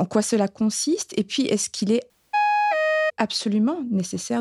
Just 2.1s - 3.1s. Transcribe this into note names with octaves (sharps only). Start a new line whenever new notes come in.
G#5
D#5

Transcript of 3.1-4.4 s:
absolument nécessaire